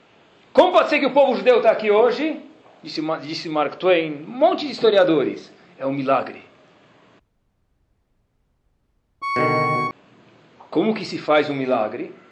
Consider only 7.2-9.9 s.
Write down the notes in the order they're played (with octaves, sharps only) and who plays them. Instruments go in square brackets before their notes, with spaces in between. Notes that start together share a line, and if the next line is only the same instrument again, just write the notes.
[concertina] C#6
[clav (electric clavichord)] B2 D3 D#3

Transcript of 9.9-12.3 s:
Como que se faz um milagre?